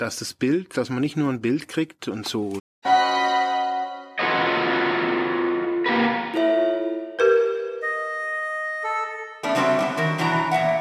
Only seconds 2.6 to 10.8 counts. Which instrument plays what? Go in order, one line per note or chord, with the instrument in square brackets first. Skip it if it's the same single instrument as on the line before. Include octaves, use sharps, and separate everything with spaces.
[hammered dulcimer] C#4 F#4 [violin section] C5 D#5 B5
[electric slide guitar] F4 F#4 A4 B4 C#5 D#5
A#3 G4 A#4 B4
[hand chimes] E4 F4 A4 C#5 E5
[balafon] G4 A#4 B4
[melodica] D#5
A4
[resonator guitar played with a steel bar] A3 B3 C#4 D4
C#3 F#3 G3 C4 D5 E5
A2 D3 B3
D#3 F#4 A#4
F#2 B2 E3 F#3 D4 A#5
E2 A#2 E5 F#5